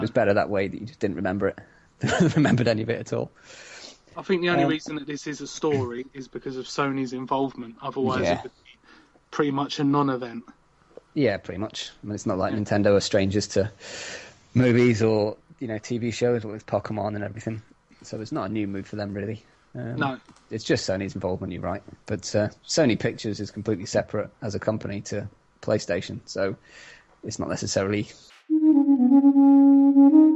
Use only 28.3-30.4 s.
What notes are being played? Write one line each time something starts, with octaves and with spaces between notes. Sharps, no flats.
D#4
D#4
C#4
C#4
B3
C#4
C#4
C#4
C#4
D#4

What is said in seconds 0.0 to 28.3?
It was better that way that you just didn't remember it. Didn't remembered any of it at all. I think the only Um, reason that this is a story is because of Sony's involvement. Otherwise, Yeah. it would be pretty much a non-event. Yeah, pretty much. I mean, it's not like Nintendo are strangers to movies or you know TV shows with Pokemon and everything. So it's not a new move for them, really. Um, No, it's just Sony's involvement. You're right, but uh, Sony Pictures is completely separate as a company to PlayStation, so it's not necessarily